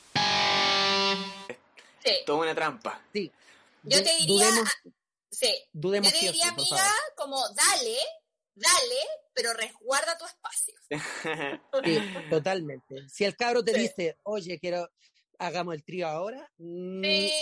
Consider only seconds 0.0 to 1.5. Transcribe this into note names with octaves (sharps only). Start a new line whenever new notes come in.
G3 G#5